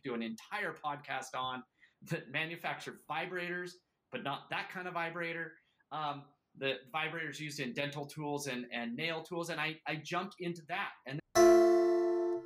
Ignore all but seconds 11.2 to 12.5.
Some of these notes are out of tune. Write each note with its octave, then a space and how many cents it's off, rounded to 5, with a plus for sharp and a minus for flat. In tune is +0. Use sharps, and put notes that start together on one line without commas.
A3 +15 F4 +0 E5 +0